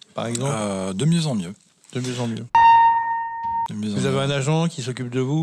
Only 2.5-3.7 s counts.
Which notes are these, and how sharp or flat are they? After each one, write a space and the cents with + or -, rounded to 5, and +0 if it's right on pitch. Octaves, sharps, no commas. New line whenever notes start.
A#5 -20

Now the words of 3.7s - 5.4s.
En Vous avez mieux. un agent qui s'occupe de vous?